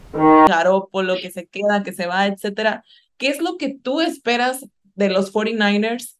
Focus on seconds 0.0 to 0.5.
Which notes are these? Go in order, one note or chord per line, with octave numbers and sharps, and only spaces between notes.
D#3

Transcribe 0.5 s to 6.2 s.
Garoppolo, que se queda, que se va, etcétera. ¿Qué es lo que tú esperas de los 49ers